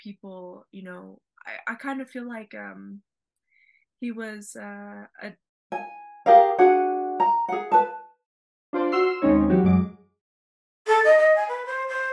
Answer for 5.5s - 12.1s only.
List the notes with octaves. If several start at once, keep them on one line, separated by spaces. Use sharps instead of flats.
G#5
G4 G#4 A#4 F5
D4 F#4 G#4 F#5
A#5
G#4 F#5
B4 A5
D4 F4 C5 D5
F#4 C6 E6 F6 C7
E6
D#2 G#3 C4 C#4 D#4 C#5
E3 F#3 F#4 G4
F#2 F#3 G#3 D6
A4
D#5
D#5
G#5
B4
C5
C5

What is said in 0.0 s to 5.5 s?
people, you know, I, I kind of feel like um, he was uh, a